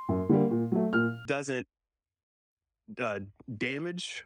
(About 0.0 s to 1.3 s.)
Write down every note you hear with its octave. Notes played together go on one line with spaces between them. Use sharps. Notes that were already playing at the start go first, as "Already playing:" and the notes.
Already playing: C6
F#2
D3 G3 A#3
A#2
F#3 A3
A#2 F6